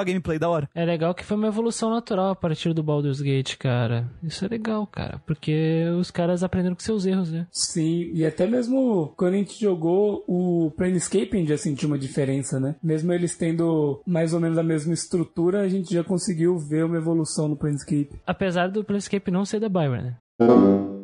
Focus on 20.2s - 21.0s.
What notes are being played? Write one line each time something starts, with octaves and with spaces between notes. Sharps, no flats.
A#2
B2
G2